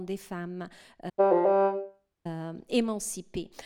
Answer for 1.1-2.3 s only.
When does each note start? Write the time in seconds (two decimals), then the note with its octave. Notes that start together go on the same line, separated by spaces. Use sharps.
1.19 G3
1.32 F3
1.46 G3